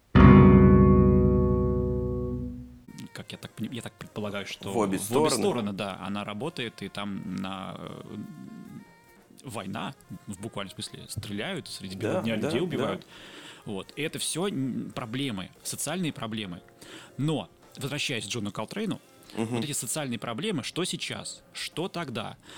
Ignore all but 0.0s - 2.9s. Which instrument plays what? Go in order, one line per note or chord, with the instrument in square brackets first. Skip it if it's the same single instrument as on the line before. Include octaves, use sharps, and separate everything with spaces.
[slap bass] F#1 C2 [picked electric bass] B2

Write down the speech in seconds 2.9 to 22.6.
как я так, я так предполагаю, что в обе, в обе стороны. стороны, да, она работает, и там на война, в буквальном смысле, стреляют, среди бела да, дня да, людей убивают. Да. Вот. И это все проблемы, социальные проблемы. Но, возвращаясь к Джону Колтрейну, Угу. Вот эти социальные проблемы, что сейчас, что тогда,